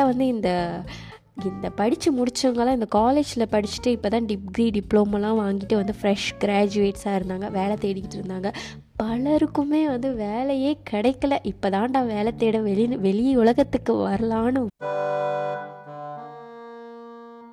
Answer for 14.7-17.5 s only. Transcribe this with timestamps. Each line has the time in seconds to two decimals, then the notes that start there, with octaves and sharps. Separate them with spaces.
14.81 D3 G3 B4
15.86 D3
16.17 A#3